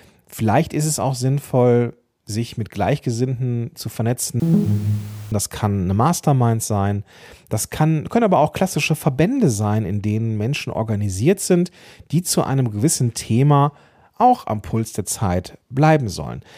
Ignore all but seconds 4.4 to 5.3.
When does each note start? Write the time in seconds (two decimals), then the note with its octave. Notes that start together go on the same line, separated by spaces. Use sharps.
4.42 E3
4.54 G#3
4.65 G#2